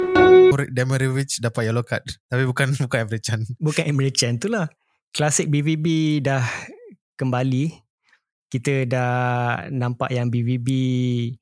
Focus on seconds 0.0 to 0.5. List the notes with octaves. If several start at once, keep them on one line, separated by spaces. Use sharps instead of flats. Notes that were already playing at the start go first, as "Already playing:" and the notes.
Already playing: F#4
F#4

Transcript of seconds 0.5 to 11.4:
Demirovic dapat yellow card tapi bukan bukan Emre Can. Bukan Emre Can tu lah klasik BVB dah kembali. Kita dah nampak yang BVB